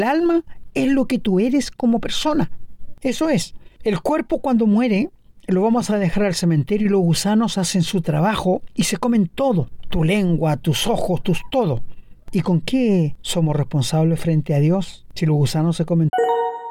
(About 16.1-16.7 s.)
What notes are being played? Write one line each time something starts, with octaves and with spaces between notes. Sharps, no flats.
F#5
A#4
F#5
A#5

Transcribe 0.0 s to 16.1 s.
alma es lo que tú eres como persona. Eso es. El cuerpo cuando muere lo vamos a dejar al cementerio y los gusanos hacen su trabajo y se comen todo. Tu lengua, tus ojos, tus todo. ¿Y con qué somos responsables frente a Dios? Si los gusanos se comen